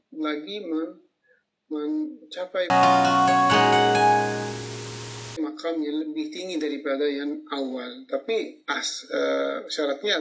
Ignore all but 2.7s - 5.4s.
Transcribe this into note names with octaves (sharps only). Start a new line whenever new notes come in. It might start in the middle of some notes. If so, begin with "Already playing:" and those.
Already playing: B2 F#3 C#4 D#5
F4
F#4
C#5
A#2 G#3 D#4 F#5
F#5
G#5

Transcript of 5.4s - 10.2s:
makam yang lebih tinggi daripada yang awal. Tapi as, uh, syaratnya